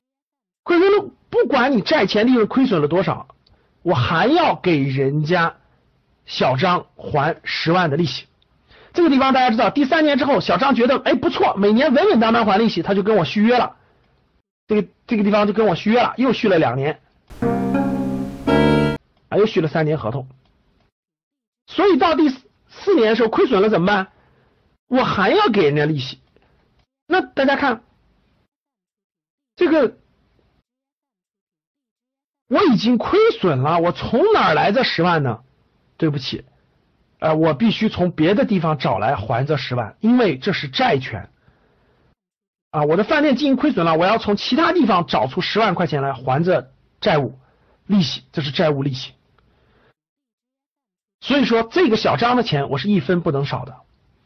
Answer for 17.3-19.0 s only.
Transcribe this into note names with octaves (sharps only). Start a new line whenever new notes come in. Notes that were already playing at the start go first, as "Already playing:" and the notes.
C3 G3 A#3
C#4
D2 D3 C#4 E4 A#4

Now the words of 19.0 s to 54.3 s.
啊又续了三年合同，所以到第四年的时候亏损了怎么办？我还要给人家利息，那大家看这个。我已经亏损了，我从哪儿来这十万呢？对不起，呃，我必须从别的地方找来还这十万，因为这是债权啊。我的饭店经营亏损了，我要从其他地方找出十万块钱来还这债务利息，这是债务利息。所以说，这个小张的钱我是一分不能少的。